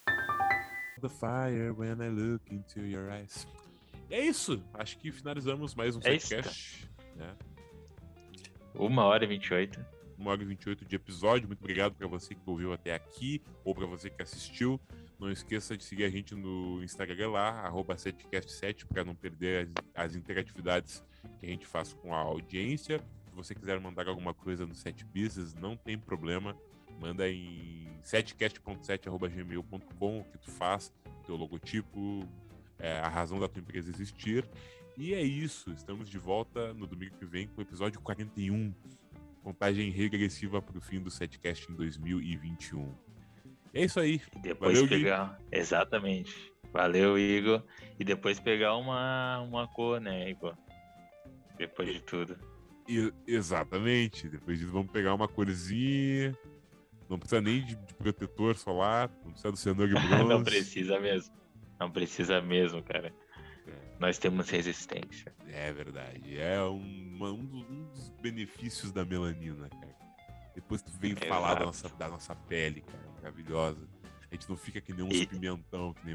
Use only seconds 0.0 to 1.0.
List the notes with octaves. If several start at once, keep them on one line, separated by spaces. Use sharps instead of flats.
A6
G6
D6
G5
B6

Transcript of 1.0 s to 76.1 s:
the fire when I look into your eyes. E é isso. Acho que finalizamos mais um É podcast. Né? Uma hora e 28. Uma hora e 28 de episódio. Muito obrigado para você que ouviu até aqui ou para você que assistiu. Não esqueça de seguir a gente no Instagram lá, arroba 7cast7, para não perder as, as interatividades que a gente faz com a audiência. Se você quiser mandar alguma coisa no 7 Business, não tem problema. Manda em 7cast.7.gmail.com o que tu faz, teu logotipo, é, a razão da tua empresa existir. E é isso. Estamos de volta no domingo que vem com o episódio 41. Contagem regressiva para o fim do setcast em 2021. É isso aí. E depois Valeu, Gui. pegar. Exatamente. Valeu, Igor. E depois pegar uma, uma cor, né, Igor? Depois de tudo. E- exatamente. Depois disso, vamos pegar uma corzinha. Não precisa nem de, de protetor solar. Não precisa do cenoura e bronze. Não precisa mesmo. Não precisa mesmo, cara. Nós temos resistência. É verdade. É um, um dos, benefícios da melanina, cara. Depois tu vem Exato. falar da nossa, da nossa pele, cara. Maravilhosa. A gente não fica que nem uns E- pimentão, que nem